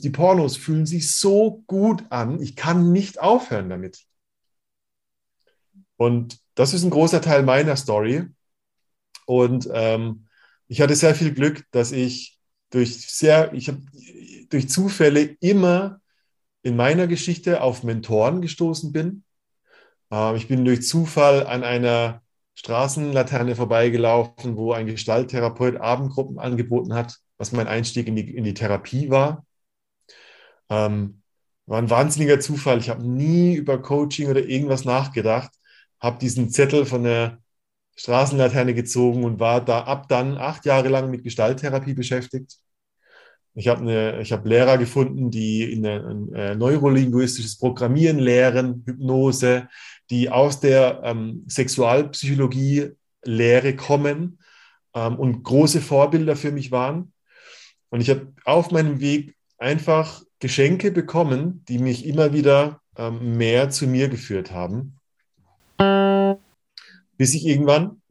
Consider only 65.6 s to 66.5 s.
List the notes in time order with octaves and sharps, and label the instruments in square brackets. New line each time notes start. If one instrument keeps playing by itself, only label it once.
[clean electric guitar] G3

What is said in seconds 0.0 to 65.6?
die Pornos fühlen sich so gut an, ich kann nicht aufhören damit. Und das ist ein großer Teil meiner Story. Und ähm, ich hatte sehr viel Glück, dass ich durch sehr, ich habe durch Zufälle immer in meiner Geschichte auf Mentoren gestoßen bin. Ähm, ich bin durch Zufall an einer Straßenlaterne vorbeigelaufen, wo ein Gestalttherapeut Abendgruppen angeboten hat, was mein Einstieg in die, in die Therapie war. Ähm, war ein wahnsinniger Zufall. Ich habe nie über Coaching oder irgendwas nachgedacht, habe diesen Zettel von der Straßenlaterne gezogen und war da ab dann acht Jahre lang mit Gestalttherapie beschäftigt. Ich habe eine, Lehrer gefunden, die in ein, ein neurolinguistisches Programmieren lehren, Hypnose, die aus der ähm, Sexualpsychologie Lehre kommen ähm, und große Vorbilder für mich waren. Und ich habe auf meinem Weg einfach Geschenke bekommen, die mich immer wieder ähm, mehr zu mir geführt haben,